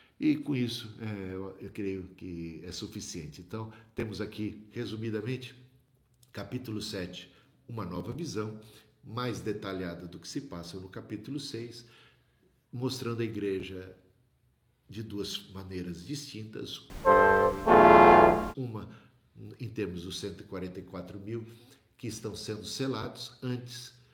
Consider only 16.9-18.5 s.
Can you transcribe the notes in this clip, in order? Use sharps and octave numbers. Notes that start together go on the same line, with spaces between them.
G2 A4 C5
B1 E2 A3 F4 G#4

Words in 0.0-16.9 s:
E com isso, é, eu, eu creio que é suficiente. Então, temos aqui, resumidamente, capítulo 7, uma nova visão, mais detalhada do que se passa no capítulo 6, mostrando a igreja de duas maneiras distintas.